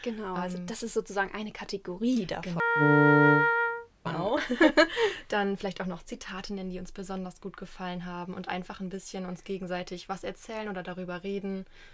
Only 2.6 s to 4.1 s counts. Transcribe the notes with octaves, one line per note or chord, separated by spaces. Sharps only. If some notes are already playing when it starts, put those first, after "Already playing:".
Already playing: A#4
D3